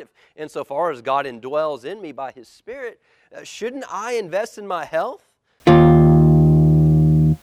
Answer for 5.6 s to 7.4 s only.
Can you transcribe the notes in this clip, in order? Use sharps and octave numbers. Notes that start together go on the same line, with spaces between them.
D#2 F4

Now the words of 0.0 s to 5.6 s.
If, insofar as God indwells in me by His Spirit, uh, shouldn't I invest in my health?